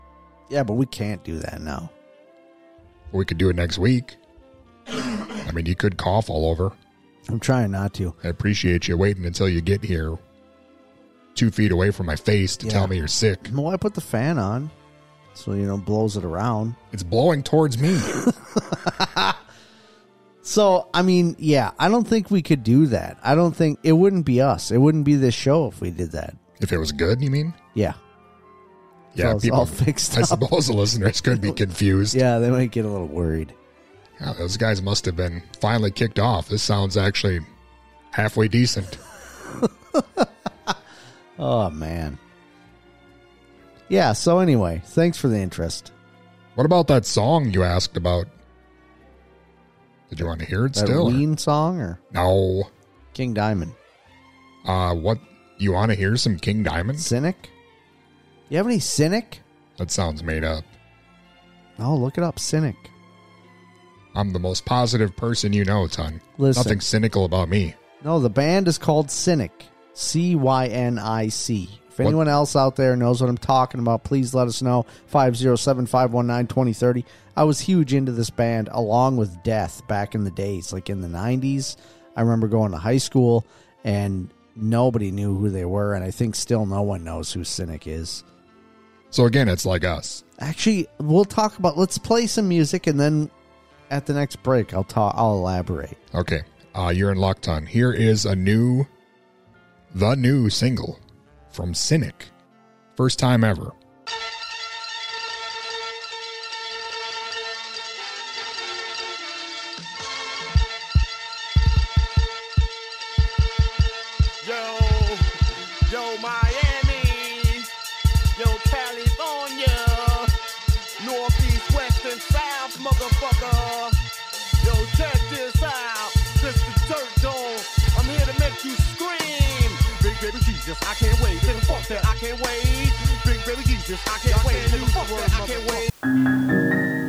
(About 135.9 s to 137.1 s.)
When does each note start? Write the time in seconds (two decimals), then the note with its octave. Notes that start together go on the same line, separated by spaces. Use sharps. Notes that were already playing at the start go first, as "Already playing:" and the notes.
136.03 C3 G#6
136.26 G#6
136.49 D#3 F#3 A6
136.71 A#6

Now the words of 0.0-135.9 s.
Yeah, but we can't do that now. We could do it next week. I mean, you could cough all over. I'm trying not to. I appreciate you waiting until you get here two feet away from my face to Yeah. tell me you're sick. Well, I put the fan on so you know blows it around. It's blowing towards me. So, I mean, yeah, I don't think we could do that. I don't think it wouldn't be us. It wouldn't be this show if we did that. if it was good, you mean? Yeah. Yeah, people, all fixed I up. suppose the listeners could be confused. Yeah, they might get a little worried. Yeah, those guys must have been finally kicked off. This sounds actually halfway decent. Oh man. Yeah, so anyway, thanks for the interest. What about that song you asked about? Did you want to hear it That still? or- Ween song or No. King Diamond? Uh, what you want to hear? Some King Diamond? Cynic? You have any Cynic? That sounds made up. Oh, look it up, Cynic. I'm the most positive person you know, ton. Listen. Nothing cynical about me. No, the band is called Cynic. C Y N I C. If What- anyone else out there knows what I'm talking about, please let us know. 507 519 2030. I was huge into this band along with Death back in the days, like in the 90s. I remember going to high school and nobody knew who they were, and I think still no one knows who Cynic is. So again, it's like us. Actually, we'll talk about. Let's play some music, and then at the next break, I'll talk. I'll elaborate. Okay, uh, you're in luck, ton. Here is a new, the new single from Cynic. First time ever. Yo, yo, Miami, yo, California, Northeast, West, and South, motherfucker. Yo, check this out. This the Dirt Dome. I'm here to make you scream. Big baby Jesus, I can't wait. Nigga, fuck that, I can't wait. Big baby Jesus, I can't Y'all wait. Nigga, fuck that, I can't wait.